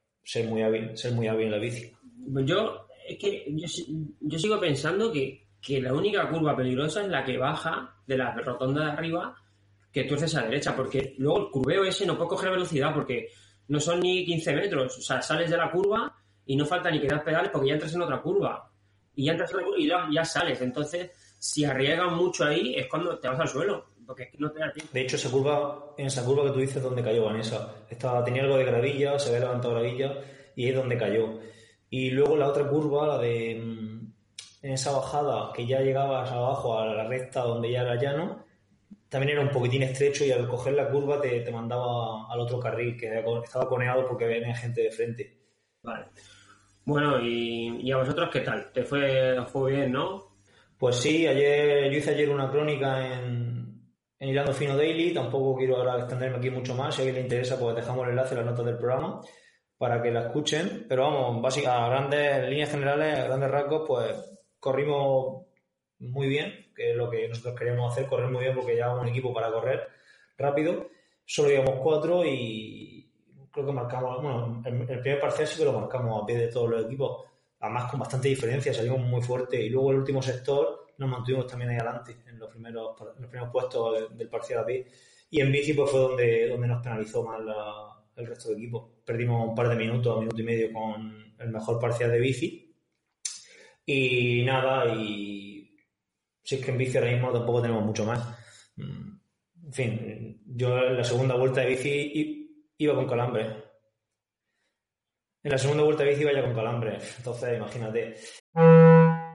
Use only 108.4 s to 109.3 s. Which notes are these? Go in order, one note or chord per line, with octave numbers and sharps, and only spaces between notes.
E3